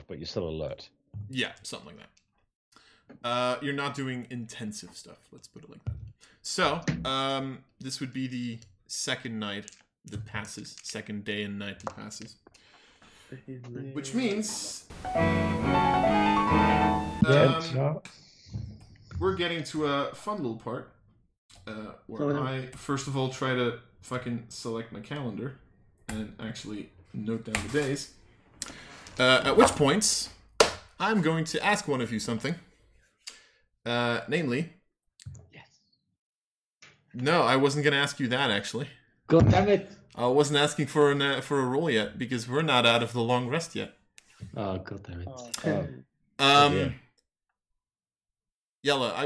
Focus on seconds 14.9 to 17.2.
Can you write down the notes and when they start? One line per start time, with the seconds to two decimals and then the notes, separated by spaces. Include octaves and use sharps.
15.05 F#5
15.15 F#2 E3 A3 E4 B4 E5
15.59 D#2 C#3 F#3 C#4 F#4
15.74 A5
15.85 G#5
15.94 F#5
16.03 D#3 G#3 D#4 G#4 E5
16.14 G#5
16.26 A5
16.36 C#6
16.47 E2 D#3 G#3 D#4 A4 B5
16.59 A5
16.70 F#5
16.81 A5